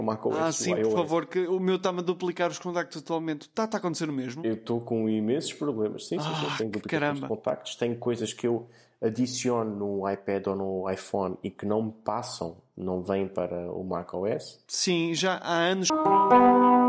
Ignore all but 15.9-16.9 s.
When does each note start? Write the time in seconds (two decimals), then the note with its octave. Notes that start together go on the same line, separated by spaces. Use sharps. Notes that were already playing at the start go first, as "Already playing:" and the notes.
Already playing: D#4
16.05 G3
16.30 B3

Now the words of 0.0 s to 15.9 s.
macOS ah, e sim, o iOS. por favor, que o meu está-me a duplicar os contactos atualmente. Está, está a acontecer o mesmo? Eu estou com imensos problemas. Sim, sim, Ah, sim. Tenho duplicações caramba. de contactos. Tenho coisas que eu adiciono no iPad ou no iPhone e que não me passam, não vêm para o macOS. Sim, já há anos